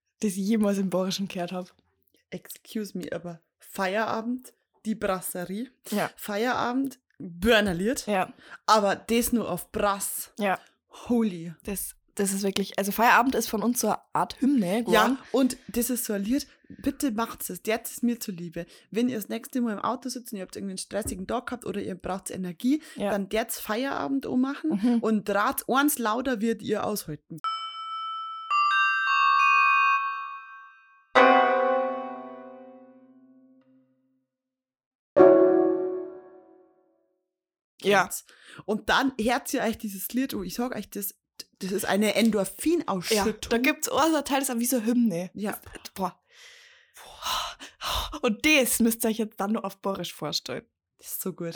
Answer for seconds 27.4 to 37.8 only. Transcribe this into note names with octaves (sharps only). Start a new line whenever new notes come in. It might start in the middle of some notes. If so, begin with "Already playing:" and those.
E6
D6
G6
C#6
D#7
C3 B3 C4 F#4
E4 F#4 C#5 D5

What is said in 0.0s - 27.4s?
das ich jemals im Bayerischen gehört habe. Excuse me, aber Feierabend, die Brasserie. Ja. Feierabend, Börnerlied. Ja, Aber das nur auf Brass. ja. Holy. Das, das ist wirklich, also Feierabend ist von uns so eine Art Hymne geworden. Ja, und das ist so ein Lied. Bitte macht es. Jetzt ist mir zuliebe. Wenn ihr das nächste Mal im Auto sitzt und ihr habt irgendwie einen stressigen Tag gehabt oder ihr braucht Energie, Ja. dann jetzt Feierabend ummachen Mhm. und Draht eins lauter wird ihr aushalten.